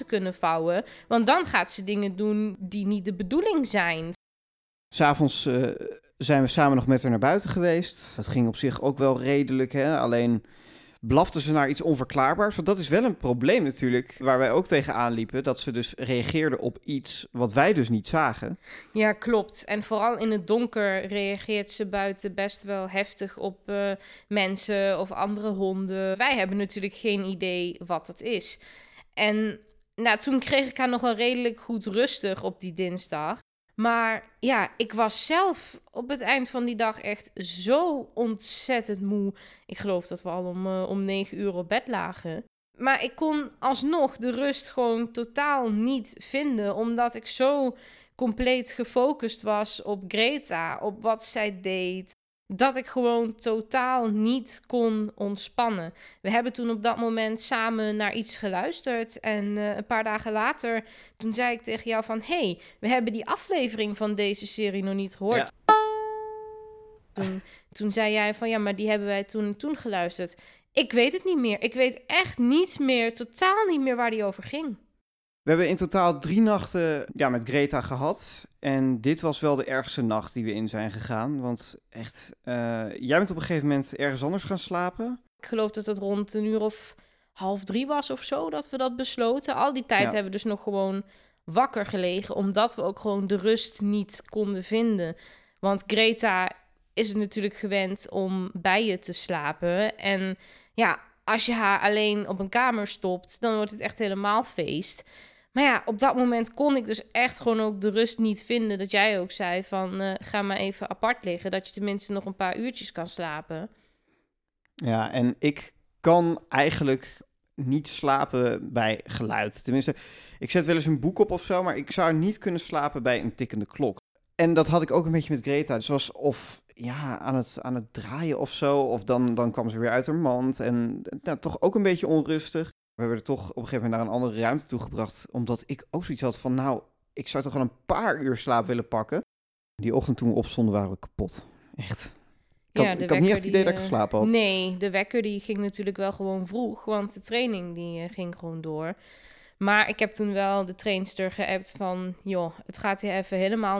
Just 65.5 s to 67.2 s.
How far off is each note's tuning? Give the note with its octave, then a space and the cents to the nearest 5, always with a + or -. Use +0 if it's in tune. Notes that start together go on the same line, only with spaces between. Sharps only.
A4 -25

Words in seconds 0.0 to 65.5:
te kunnen vouwen. Want dan gaat ze dingen doen die niet de bedoeling zijn. S'avonds uh, zijn we samen nog met haar naar buiten geweest. Dat ging op zich ook wel redelijk, hè? alleen blafte ze naar iets onverklaarbaars. Want dat is wel een probleem natuurlijk, waar wij ook tegenaan liepen. Dat ze dus reageerde op iets wat wij dus niet zagen. Ja, klopt. En vooral in het donker reageert ze buiten best wel heftig op uh, mensen of andere honden. Wij hebben natuurlijk geen idee wat het is. En nou, toen kreeg ik haar nog wel redelijk goed rustig op die dinsdag. Maar ja, ik was zelf op het eind van die dag echt zo ontzettend moe. Ik geloof dat we al om, uh, om 9 uur op bed lagen. Maar ik kon alsnog de rust gewoon totaal niet vinden, omdat ik zo compleet gefocust was op Greta, op wat zij deed, dat ik gewoon totaal niet kon ontspannen. We hebben toen op dat moment samen naar iets geluisterd. En uh, een paar dagen later, toen zei ik tegen jou van... hey, we hebben die aflevering van deze serie nog niet gehoord.